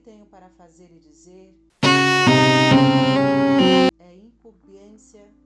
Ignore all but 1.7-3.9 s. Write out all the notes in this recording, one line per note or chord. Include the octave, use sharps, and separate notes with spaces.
C#3 F#4
C3 D#4
C#3 C4
C#4
F#3 C4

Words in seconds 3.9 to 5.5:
é incumbência,